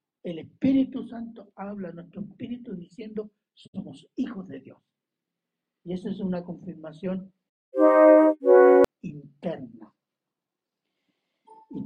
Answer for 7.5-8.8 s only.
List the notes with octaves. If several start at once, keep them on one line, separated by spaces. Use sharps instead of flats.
D#4 G4 C5
C#4 F#4 B4